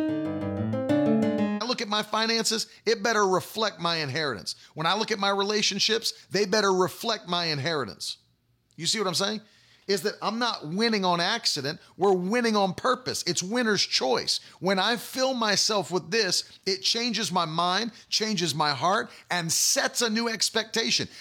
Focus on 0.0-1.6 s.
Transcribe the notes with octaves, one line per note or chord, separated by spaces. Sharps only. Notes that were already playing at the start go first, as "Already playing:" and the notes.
Already playing: D#4
D3
G2
G2
A2
C4
C#3 D4
A3
G#3 D4
G#3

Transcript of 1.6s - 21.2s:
look at my finances, it better reflect my inheritance. When I look at my relationships, they better reflect my inheritance. You see what I'm saying? Is that I'm not winning on accident. We're winning on purpose. It's winner's choice. When I fill myself with this, it changes my mind, changes my heart, and sets a new expectation.